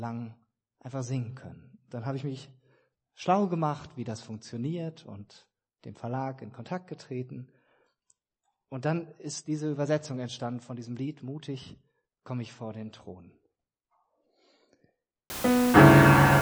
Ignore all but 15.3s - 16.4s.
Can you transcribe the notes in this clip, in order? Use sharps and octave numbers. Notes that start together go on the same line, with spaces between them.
B3
G1 D2 C#3 E4